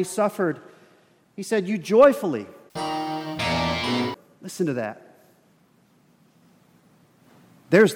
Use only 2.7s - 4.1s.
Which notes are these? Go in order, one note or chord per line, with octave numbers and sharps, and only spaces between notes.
A#2 D#3 A#5 B5
E2 A#2 A#3 D4 D#5 E5 D6
G#2 B2 A3 C#4 A5 B5